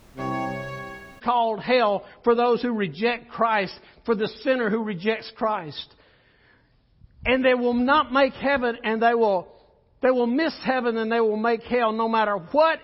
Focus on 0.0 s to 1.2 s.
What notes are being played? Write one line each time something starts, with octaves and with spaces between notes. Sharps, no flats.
C2 C3 C#5